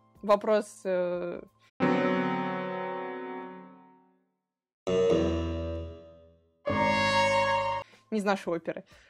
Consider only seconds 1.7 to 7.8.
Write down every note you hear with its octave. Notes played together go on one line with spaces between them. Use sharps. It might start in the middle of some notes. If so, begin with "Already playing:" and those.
D3 F#3 B3 C4
F#2
E2
G#1 C#5 D5 A#5 C6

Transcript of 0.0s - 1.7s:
вопрос э,